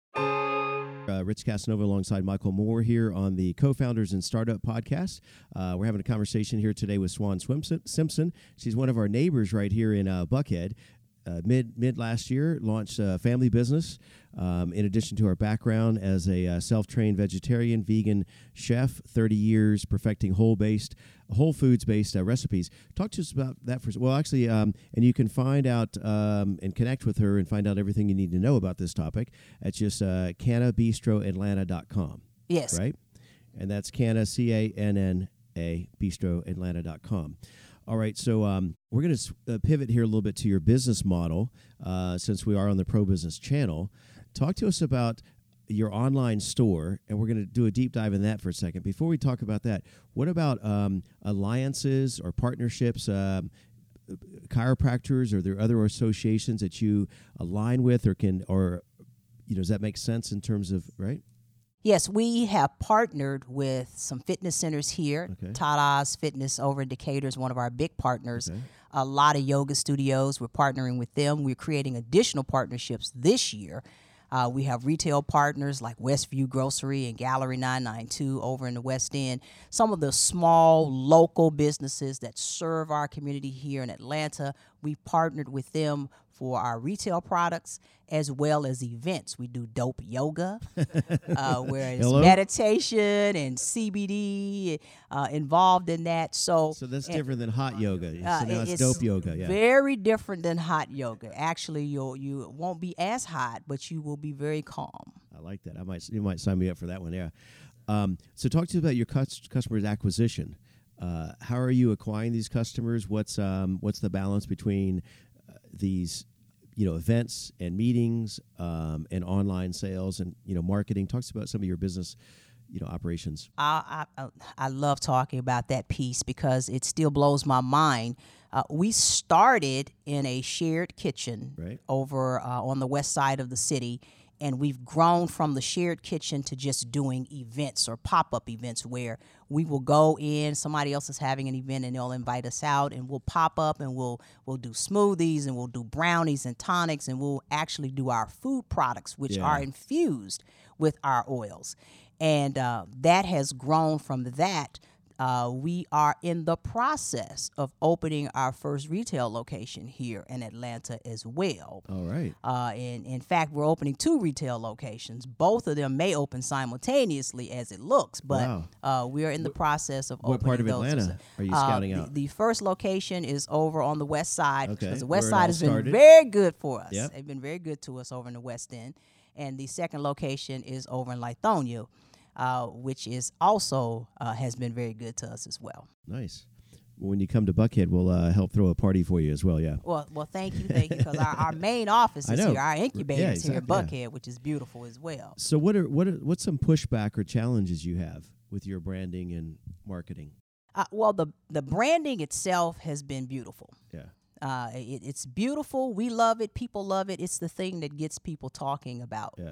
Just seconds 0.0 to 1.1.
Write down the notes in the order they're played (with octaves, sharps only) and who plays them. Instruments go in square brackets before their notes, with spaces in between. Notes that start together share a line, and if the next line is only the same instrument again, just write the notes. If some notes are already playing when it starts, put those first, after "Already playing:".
[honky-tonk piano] C#3 C5 A5 [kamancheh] G#4 C#5 [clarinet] D#6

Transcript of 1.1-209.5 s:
Uh, Rich Casanova alongside Michael Moore here on the Co-Founders and Startup podcast. Uh, we're having a conversation here today with Swan Simpson. She's one of our neighbors right here in uh, Buckhead uh, mid mid last year launched a family business. Um, in addition to our background as a uh, self trained vegetarian vegan chef, thirty years perfecting whole based whole foods based uh, recipes. Talk to us about that first. Well, actually, um, and you can find out um, and connect with her and find out everything you need to know about this topic at just uh, cannabistroatlanta.com. Yes. Right, and that's canna c a n n a bistroatlanta.com. All right, so um, we're going to uh, pivot here a little bit to your business model uh, since we are on the Pro Business channel. Talk to us about your online store, and we're going to do a deep dive in that for a second. Before we talk about that, what about um, alliances or partnerships? Um, chiropractors or there other associations that you align with or can or you know does that make sense in terms of right Yes, we have partnered with some fitness centers here. Okay. Tada's Fitness over in Decatur is one of our big partners. Okay. A lot of yoga studios, we're partnering with them. We're creating additional partnerships this year. Uh, we have retail partners like Westview Grocery and Gallery 992 over in the West End. Some of the small local businesses that serve our community here in Atlanta, we partnered with them for our retail products as well as events. We do dope yoga, uh, where it's Hello? meditation and CBD uh, involved in that. So, so that's and- different than hot yoga uh, so now it- it's, dope yoga yeah Very different than hot yoga. Actually, you'll you won't be as hot, but you will be very calm. I like that. I might you might sign me up for that one. Yeah. Um, so talk to us about your customers acquisition. Uh, how are you acquiring these customers? What's um, what's the balance between these you know events and meetings um, and online sales and you know marketing? talks about some of your business you know operations. I, I I love talking about that piece because it still blows my mind. Uh, we started in a shared kitchen Right. over uh, on the west side of the city, and we've grown from the shared kitchen to just doing events or pop up events where we will go in. Somebody else is having an event, and they'll invite us out, and we'll pop up and we'll we'll do smoothies and we'll do brownies and tonics, and we'll actually do our food products, which Yeah. are infused with our oils. And uh, that has grown from that. Uh, we are in the process of opening our first retail location here in Atlanta as well. All right. Uh, and in fact, we're opening two retail locations. Both of them may open simultaneously as it looks, but Wow. uh, we are in the process of What opening part of those. Atlanta are you Uh, scouting the, out? the first location is over on the west side Okay, because the west it side has started. been very good for us. Yep. They've been very good to us over in the west end. And the second location is over in Lithonia, uh, which is also uh, has been very good to us as well. Nice. When you come to Buckhead, we'll uh, help throw a party for you as well. Yeah. Well, well, thank you, thank you, because our, our main office is here, our incubator Yeah, is here in exactly, Buckhead, which is beautiful as well. So what are what are what's some pushback or challenges you have with your branding and marketing? Uh, well, the the branding itself has been beautiful. Yeah. Uh, it, it's beautiful. We love it. People love it. It's the thing that gets people talking about Yeah.